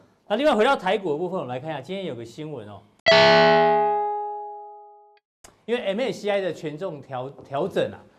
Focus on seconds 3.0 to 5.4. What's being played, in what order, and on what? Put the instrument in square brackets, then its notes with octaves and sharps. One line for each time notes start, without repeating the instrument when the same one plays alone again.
[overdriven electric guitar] G#4 E5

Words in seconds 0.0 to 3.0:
那另外回到台股的部分，我们来看一下，今天有个新闻哦，